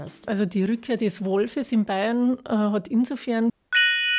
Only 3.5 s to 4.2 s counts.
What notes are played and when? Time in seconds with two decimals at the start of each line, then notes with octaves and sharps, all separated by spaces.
3.73 F#6 A#6 D#7 F#7